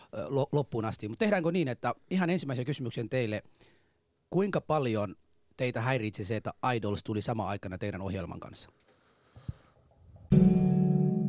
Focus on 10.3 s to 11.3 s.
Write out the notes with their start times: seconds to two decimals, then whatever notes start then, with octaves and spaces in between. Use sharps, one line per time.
10.32 D3 E3 F#3 G#3